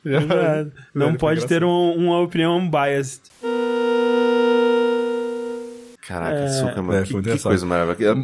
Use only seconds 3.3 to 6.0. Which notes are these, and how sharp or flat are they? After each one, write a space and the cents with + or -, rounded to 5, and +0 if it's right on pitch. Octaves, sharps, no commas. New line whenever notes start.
B3 +0 A#4 +0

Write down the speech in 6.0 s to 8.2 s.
Caraca, É. açúcar, mano. É, que, que coisa maravilhosa.